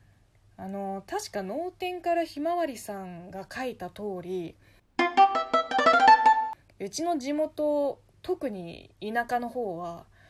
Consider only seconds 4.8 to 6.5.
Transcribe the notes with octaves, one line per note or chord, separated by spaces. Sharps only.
F4
G4
E5
E5
G5
D5
E5
F5
G5
A5
A5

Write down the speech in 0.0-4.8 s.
あの確か脳天からひまわりさんが書いた通り